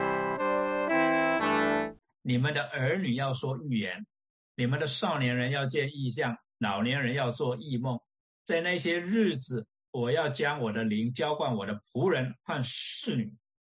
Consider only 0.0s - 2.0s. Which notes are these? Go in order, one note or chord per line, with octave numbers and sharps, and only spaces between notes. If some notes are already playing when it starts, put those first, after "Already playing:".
Already playing: C3 E3 G3 E4 C5
G3 D4 C5
E3 C4 E4
G2 E3 A3 D4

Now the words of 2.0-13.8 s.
你们的儿女要说预言，你们的少年人要见异象，老年人要做异梦。在那些日子，我要将我的灵浇灌我的仆人和侍女，